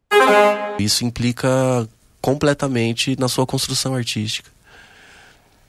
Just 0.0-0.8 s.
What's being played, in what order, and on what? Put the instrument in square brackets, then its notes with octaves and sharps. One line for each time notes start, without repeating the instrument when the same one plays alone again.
[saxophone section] G#4
C4
G#3